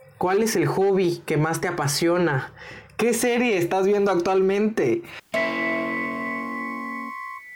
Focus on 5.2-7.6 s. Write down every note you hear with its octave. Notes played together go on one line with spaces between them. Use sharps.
A#3 C#4 E4 C6 C#6 B6 C#7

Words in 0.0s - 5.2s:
¿Cuál es el hobby que más te apasiona? ¿Qué serie estás viendo actualmente?